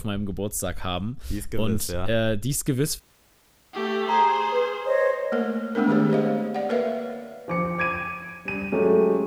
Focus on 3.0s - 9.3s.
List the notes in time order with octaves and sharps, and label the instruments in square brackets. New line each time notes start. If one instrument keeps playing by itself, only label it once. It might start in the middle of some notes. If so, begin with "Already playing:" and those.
[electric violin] A3 G4
[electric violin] G#4 C5 [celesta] A#5
[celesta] B4
[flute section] C5 C#5 D#5
[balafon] A3 A#3 A#4
G#3 A3 B3 C4 D4 A#4
D#3 A3 G4 G#4 C#5
G4 C5 D#5 F5
D5 F#5
A#3 A#4 B4 C#5 E5 F5
[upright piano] F3 D6 C#7
D6 G#6 D7 D#7
G3 D#7
F#3 G#3 A3 C#4 G4